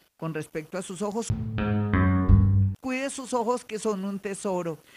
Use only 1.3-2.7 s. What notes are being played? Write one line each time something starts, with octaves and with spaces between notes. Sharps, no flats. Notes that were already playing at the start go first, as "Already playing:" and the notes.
Already playing: A2
G#2
F#2
G2